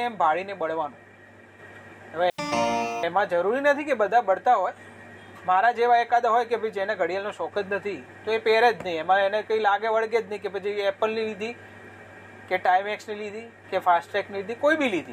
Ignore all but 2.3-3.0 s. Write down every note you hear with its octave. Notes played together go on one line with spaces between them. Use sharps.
D4
A#2 F4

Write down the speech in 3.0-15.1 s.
એમાં જરૂરી નથી કે બધા બળતા હોય. મારા જેવા એકાદા હોય કે ભાઈ જેને ઘડિયાળનો શોખ જ નથી, તો એ પહેરે જ નહીં. એમાં એને કંઈ લાગે વળગે જ નહીં કે પછી એપલની લીધી કે ટાઈમેક્સની લીધી, કે ફાસ્ટ્રેકની લીધી, કોઈ બી લીધી